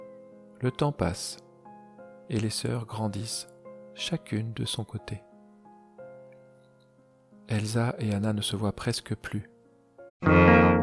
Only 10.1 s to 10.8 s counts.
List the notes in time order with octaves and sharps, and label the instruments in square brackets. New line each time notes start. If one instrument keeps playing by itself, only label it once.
[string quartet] F2 [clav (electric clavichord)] D#3
[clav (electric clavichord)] A#3